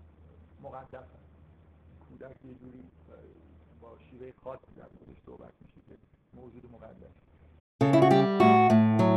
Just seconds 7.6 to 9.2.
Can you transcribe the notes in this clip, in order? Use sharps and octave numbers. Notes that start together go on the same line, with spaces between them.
C#3 A4
E4
F#4
G3 G4
A2 F#4
A2
F#3